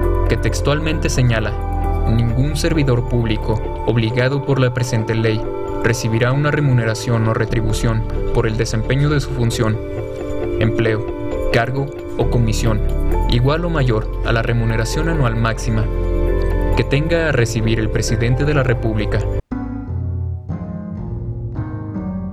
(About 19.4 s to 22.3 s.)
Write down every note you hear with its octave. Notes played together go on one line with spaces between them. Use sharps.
G#1 B3 C#4
F2 B2
F#2 D#3 F3 G#3
D1 G#1 A#2
D#2 G#2 C3 D#3
F1 F#3 G3